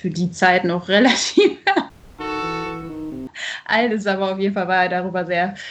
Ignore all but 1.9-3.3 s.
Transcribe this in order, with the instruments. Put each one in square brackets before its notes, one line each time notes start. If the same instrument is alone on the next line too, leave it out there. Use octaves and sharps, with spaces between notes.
[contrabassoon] D#3 [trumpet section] F#4 A4
[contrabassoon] E3
E3
E3
D#3
C3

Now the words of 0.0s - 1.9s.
für die Zeit noch relativ